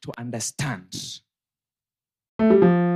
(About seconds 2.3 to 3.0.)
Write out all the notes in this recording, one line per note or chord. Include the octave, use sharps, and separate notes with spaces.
A3
G3
F3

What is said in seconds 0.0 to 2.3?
to understand